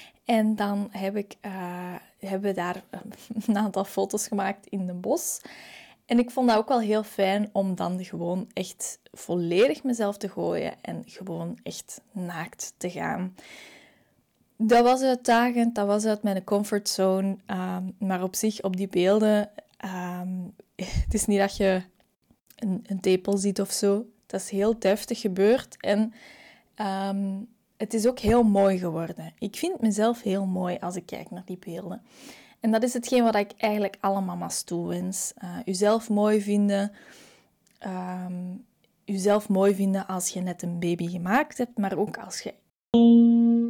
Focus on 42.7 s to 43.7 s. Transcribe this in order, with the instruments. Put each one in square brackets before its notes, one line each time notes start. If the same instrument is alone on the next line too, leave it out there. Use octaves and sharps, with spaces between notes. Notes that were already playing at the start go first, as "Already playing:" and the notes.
[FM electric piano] A#3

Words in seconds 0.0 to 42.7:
En dan heb ik, uh, hebben we daar een aantal foto's gemaakt in de bos. En ik vond dat ook wel heel fijn om dan gewoon echt volledig mezelf te gooien en gewoon echt naakt te gaan. Dat was uitdagend, dat was uit mijn comfortzone. Um, maar op zich, op die beelden, um, het is niet dat je een, een tepel ziet of zo. Dat is heel deftig gebeurd. En um, het is ook heel mooi geworden. Ik vind mezelf heel mooi als ik kijk naar die beelden. En dat is hetgeen wat ik eigenlijk alle mama's toewens. Uh, mooi vinden. Uzelf mooi vinden als je net een baby gemaakt hebt, maar ook als je